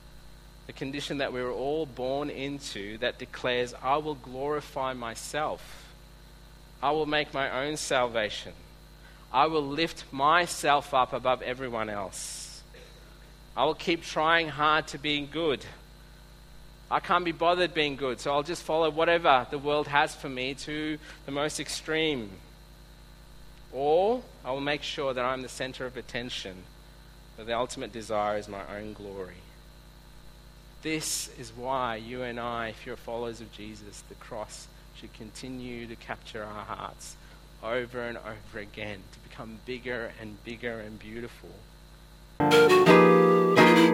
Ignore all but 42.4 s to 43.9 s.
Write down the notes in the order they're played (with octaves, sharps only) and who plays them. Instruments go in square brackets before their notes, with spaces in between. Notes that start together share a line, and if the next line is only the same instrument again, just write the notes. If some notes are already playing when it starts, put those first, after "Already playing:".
Already playing: [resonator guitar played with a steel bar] G2 D3 F3 A#3
[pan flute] A#4
F#4
[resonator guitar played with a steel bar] F3 A#3 D#4 G#4 B4 [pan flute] G4
[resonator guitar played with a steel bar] F3 A#3 D#4 G#4 B4 [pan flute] F#4
[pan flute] F4
E4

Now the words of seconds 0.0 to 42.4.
The condition that we were all born into that declares, I will glorify myself. I will make my own salvation. I will lift myself up above everyone else. I will keep trying hard to be good. I can't be bothered being good, so I'll just follow whatever the world has for me to the most extreme. Or I will make sure that I'm the center of attention, that the ultimate desire is my own glory. This is why you and I, if you're followers of Jesus, the cross should continue to capture our hearts over and over again, to become bigger and bigger and beautiful.